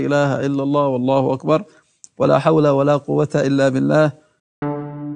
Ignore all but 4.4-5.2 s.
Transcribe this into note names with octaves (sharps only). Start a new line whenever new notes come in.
D3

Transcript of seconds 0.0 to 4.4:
إله إلا الله والله أكبر. ولا حول ولا قوة إلا بالله.